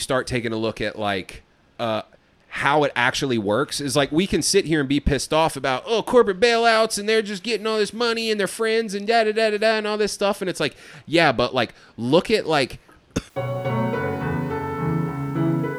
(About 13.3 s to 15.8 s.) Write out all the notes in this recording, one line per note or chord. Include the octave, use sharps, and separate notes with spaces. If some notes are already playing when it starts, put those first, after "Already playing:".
B1 C#5 F#5
B2 F#3 A3 C#5 F#5
F#1 B4
E2 C#3
F#1 A4
E2 C#3 E3
C#2
C#3 E3 B3 E4
B4